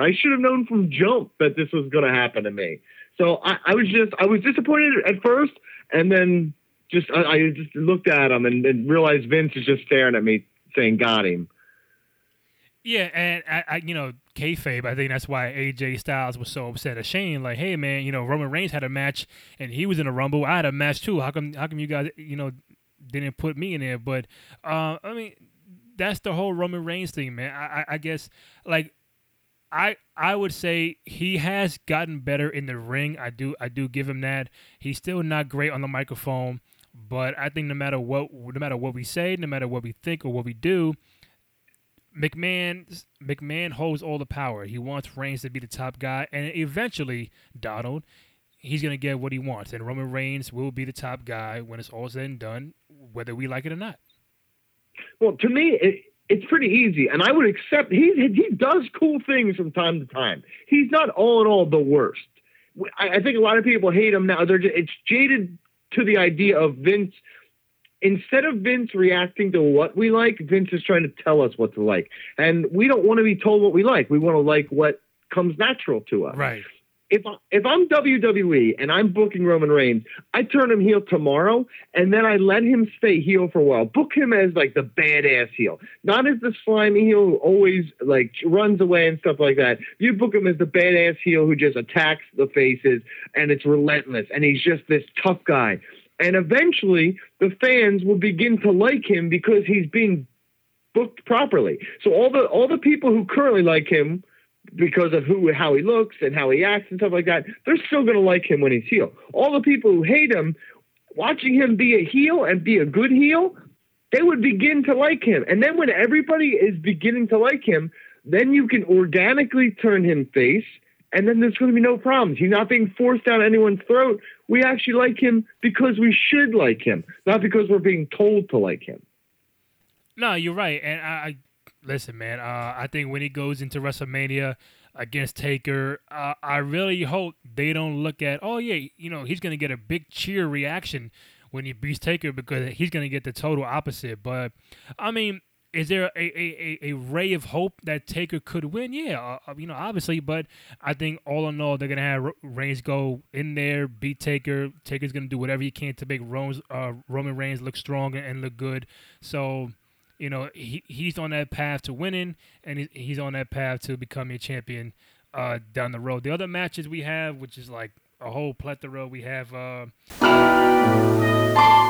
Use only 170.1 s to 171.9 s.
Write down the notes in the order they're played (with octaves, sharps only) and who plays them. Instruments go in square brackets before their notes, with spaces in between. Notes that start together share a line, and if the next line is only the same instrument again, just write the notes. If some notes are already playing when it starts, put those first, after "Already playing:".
[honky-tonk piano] B2 F6 F7 [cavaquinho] D#4 E4 [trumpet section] B4 D5 G5
[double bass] A2
[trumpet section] D#5
[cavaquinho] A5 D6 [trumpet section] C6